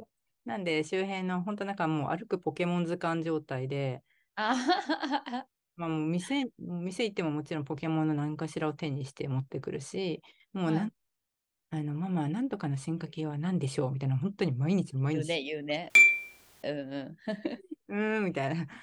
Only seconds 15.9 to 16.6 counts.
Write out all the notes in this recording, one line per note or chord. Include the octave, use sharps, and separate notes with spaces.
D7